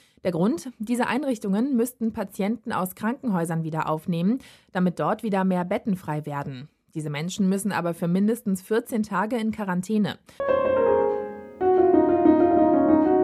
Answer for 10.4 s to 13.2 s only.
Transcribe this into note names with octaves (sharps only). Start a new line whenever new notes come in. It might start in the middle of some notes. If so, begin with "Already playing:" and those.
Already playing: C#5
C5
C5
A#4
G#4
F#4
F4
D#4
F4
D#4
F4
F4
D#4
C#4
D#4
F#4